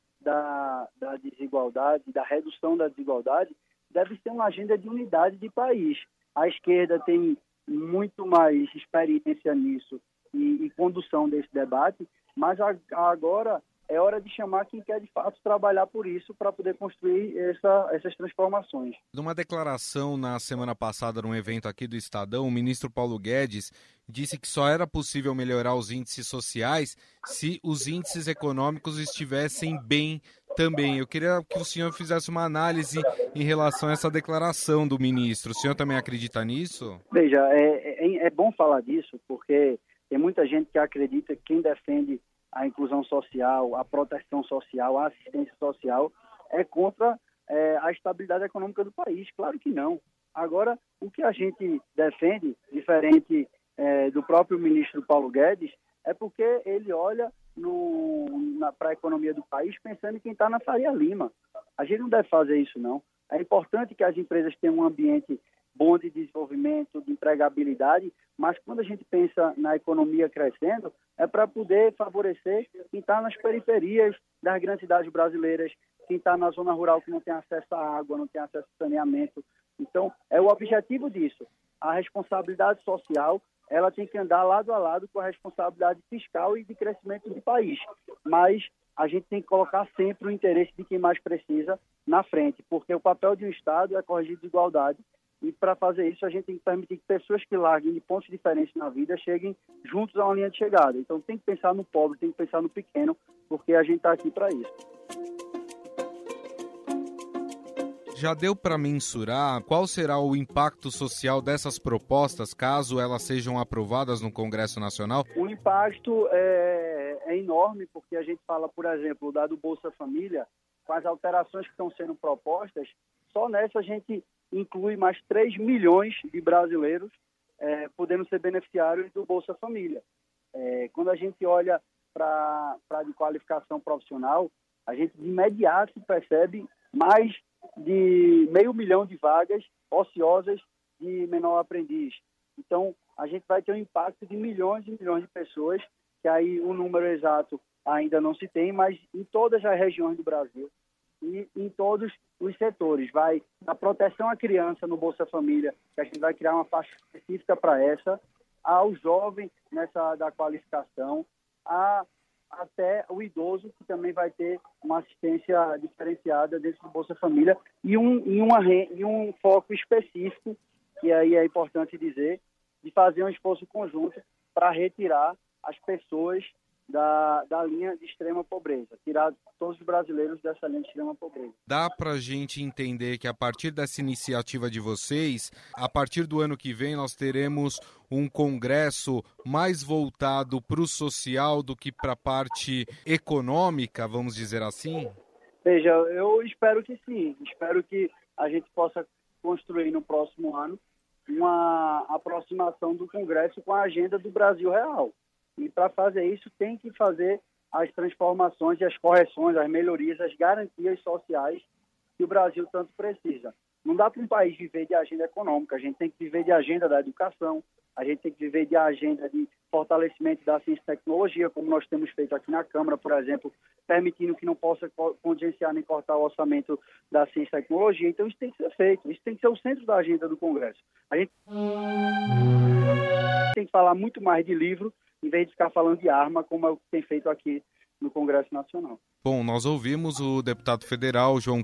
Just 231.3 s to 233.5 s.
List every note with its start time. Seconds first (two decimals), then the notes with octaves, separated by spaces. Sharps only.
231.46 G#3
231.76 G5
232.25 B2
232.63 C#5
233.02 F#5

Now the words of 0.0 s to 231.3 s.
da, da desigualdade, da redução da desigualdade, deve ser uma agenda de unidade de país. A esquerda tem muito mais experiência nisso e, e condução desse debate, mas a, agora é hora de chamar quem quer de fato trabalhar por isso para poder construir essa, essas transformações. Numa declaração na semana passada, num evento aqui do Estadão, o ministro Paulo Guedes disse que só era possível melhorar os índices sociais se os índices econômicos estivessem bem também. Eu queria que o senhor fizesse uma análise em relação a essa declaração do ministro. O senhor também acredita nisso? Veja, é, é, é bom falar disso, porque tem muita gente que acredita que quem defende a inclusão social, a proteção social, a assistência social, é contra é, a estabilidade econômica do país. Claro que não. Agora, o que a gente defende, diferente é, do próprio ministro Paulo Guedes, é porque ele olha para a economia do país pensando em quem está na Faria Lima. A gente não deve fazer isso, não. É importante que as empresas tenham um ambiente bom de desenvolvimento, de empregabilidade, mas quando a gente pensa na economia crescendo, é para poder favorecer quem está nas periferias das grandes cidades brasileiras, quem está na zona rural que não tem acesso à água, não tem acesso a saneamento. Então, é o objetivo disso. A responsabilidade social, ela tem que andar lado a lado com a responsabilidade fiscal e de crescimento do país. Mas a gente tem que colocar sempre o interesse de quem mais precisa na frente, porque o papel de um Estado é corrigir desigualdade E para fazer isso, a gente tem que permitir que pessoas que larguem de pontos diferentes na vida cheguem juntos a uma linha de chegada. Então tem que pensar no pobre, tem que pensar no pequeno, porque a gente está aqui para isso. Já deu para mensurar qual será o impacto social dessas propostas caso elas sejam aprovadas no Congresso Nacional? O impacto é, é enorme, porque a gente fala, por exemplo, da do Bolsa Família, com as alterações que estão sendo propostas, só nessa a gente inclui mais 3 milhões de brasileiros é, podendo ser beneficiários do Bolsa Família. É, quando a gente olha para a de qualificação profissional, a gente de imediato percebe mais de meio milhão de vagas ociosas de menor aprendiz. Então, a gente vai ter um impacto de milhões e milhões de pessoas, que aí o número exato ainda não se tem, mas em todas as regiões do Brasil e em todos os setores. Vai da proteção à criança no Bolsa Família, que a gente vai criar uma faixa específica para essa, ao jovem nessa da qualificação, a, até o idoso, que também vai ter uma assistência diferenciada dentro do Bolsa Família e um, e, uma, e um foco específico, que aí é importante dizer, de fazer um esforço conjunto para retirar as pessoas da, da linha de extrema pobreza, tirar todos os brasileiros dessa linha de extrema pobreza. Dá para a gente entender que a partir dessa iniciativa de vocês, a partir do ano que vem nós teremos um congresso mais voltado para o social do que para a parte econômica, vamos dizer assim? Veja, eu espero que sim, espero que a gente possa construir no próximo ano uma aproximação do Congresso com a agenda do Brasil real. E para fazer isso, tem que fazer as transformações e as correções, as melhorias, as garantias sociais que o Brasil tanto precisa. Não dá para um país viver de agenda econômica, a gente tem que viver de agenda da educação, a gente tem que viver de agenda de fortalecimento da ciência e tecnologia, como nós temos feito aqui na Câmara, por exemplo, permitindo que não possa contingenciar nem cortar o orçamento da ciência e tecnologia. Então, isso tem que ser feito, isso tem que ser o centro da agenda do Congresso. A gente